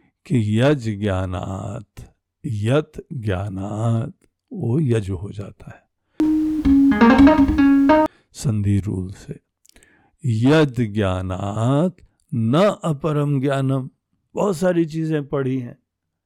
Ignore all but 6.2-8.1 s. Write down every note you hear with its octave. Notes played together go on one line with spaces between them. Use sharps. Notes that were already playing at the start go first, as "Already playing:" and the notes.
Already playing: D#4
C#4
G#3
A#3
C4
C#4
D#4
C#4
D#4
C#4
D#4